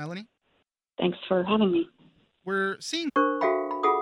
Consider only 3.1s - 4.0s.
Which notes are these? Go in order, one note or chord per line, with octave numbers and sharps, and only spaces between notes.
D4 A#4 C5 C#6
F#4 A4 E5 F5 G5 B5
B5
F4 G#4 A4 F#5 B5 D#6